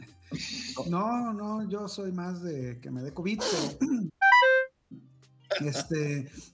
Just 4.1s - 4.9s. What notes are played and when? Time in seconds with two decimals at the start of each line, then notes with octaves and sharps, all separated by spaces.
4.22 G5
4.32 B5
4.42 C5